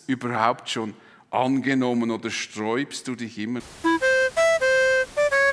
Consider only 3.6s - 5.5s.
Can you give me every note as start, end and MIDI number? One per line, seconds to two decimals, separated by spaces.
3.84 3.95 64
4.01 4.26 72
4.37 4.56 76
4.61 5.01 72
5.17 5.27 74
5.31 5.49 73